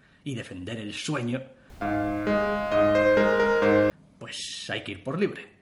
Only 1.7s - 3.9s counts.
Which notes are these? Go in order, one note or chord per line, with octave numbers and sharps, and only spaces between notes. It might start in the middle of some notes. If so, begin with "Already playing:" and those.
G#2 F5
G#3
G#2 D#5
C5
G#3 A#4
A#4
G#2 C5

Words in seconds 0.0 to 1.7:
y defender el sueño,